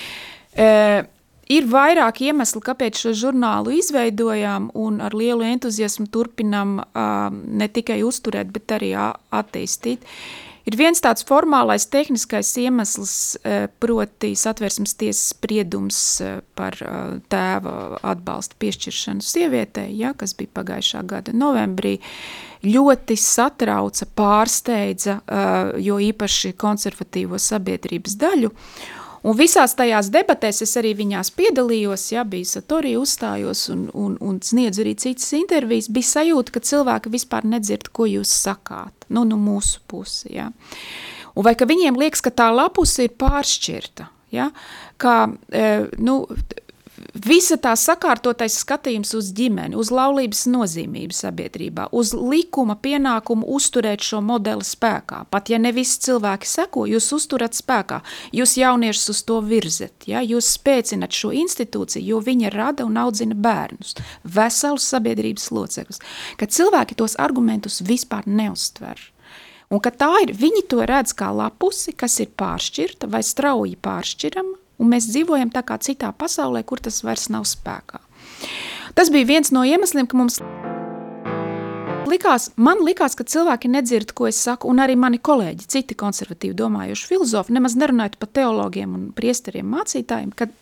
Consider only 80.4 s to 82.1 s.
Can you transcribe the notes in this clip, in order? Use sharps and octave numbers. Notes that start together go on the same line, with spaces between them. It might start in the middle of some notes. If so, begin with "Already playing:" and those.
Already playing: F2 D3 F3 A3
E3 A3 C4 F4
A2 E3 G3
D3 F3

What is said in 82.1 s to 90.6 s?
likās, man likās, ka cilvēki nedzird, ko es saku, un arī mani kolēģi, citi konservatīvi domājuši filozofi, nemaz nerunājot par teologiem un priesteriem mācītājiem, ka